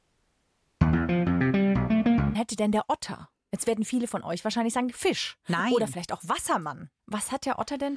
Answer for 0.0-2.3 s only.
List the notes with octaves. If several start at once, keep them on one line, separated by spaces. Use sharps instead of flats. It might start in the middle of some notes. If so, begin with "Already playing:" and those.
D#2
E2
F3
F2
C3
G3
B1
A3
A#3
C#2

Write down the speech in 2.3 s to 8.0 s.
hätte denn der Otter? Jetzt werden viele von euch wahrscheinlich sagen Fisch. Nein. Oder vielleicht auch Wassermann. Was hat der Otter denn